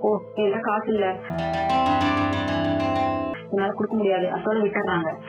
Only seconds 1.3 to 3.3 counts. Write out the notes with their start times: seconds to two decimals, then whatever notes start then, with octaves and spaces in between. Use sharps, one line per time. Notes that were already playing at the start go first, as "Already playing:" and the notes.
Already playing: E2
1.38 G3
1.53 G3
1.69 C4
1.86 G2
2.01 G2 D5
2.17 G2
2.33 G2
2.48 E3
2.64 G2
2.80 C4
2.95 C4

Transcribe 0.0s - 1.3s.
ஓ என்கிட்ட காசு இல்ல.